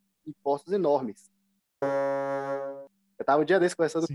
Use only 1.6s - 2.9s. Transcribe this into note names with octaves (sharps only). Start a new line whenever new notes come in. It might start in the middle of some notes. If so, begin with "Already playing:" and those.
C#3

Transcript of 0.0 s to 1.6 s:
impostos enormes.